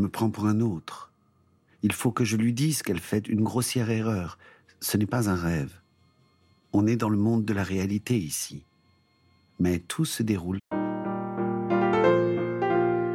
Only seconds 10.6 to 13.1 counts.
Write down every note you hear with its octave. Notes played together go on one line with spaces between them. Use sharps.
A#2 G3 D#4
A#2 G3
A#2 G3
A#2 G3 F4
G4
A4
A#2 F3 C5
A#2 F3
G4
A#2 F3 F4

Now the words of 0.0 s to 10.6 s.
me prend pour un autre. Il faut que je lui dise qu'elle fait une grossière erreur. Ce n'est pas un rêve. On est dans le monde de la réalité ici. Mais tout se déroule